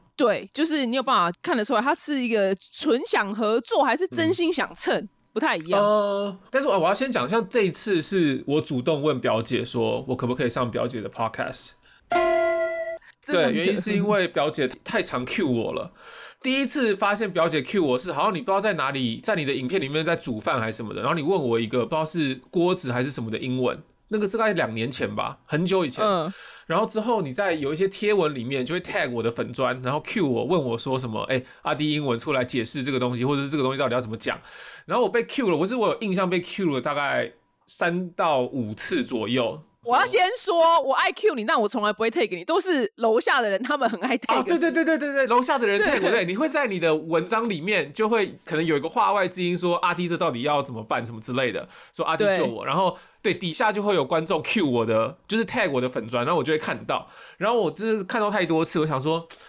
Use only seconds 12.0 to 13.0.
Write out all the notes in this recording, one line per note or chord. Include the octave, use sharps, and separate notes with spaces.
F4 E5 F5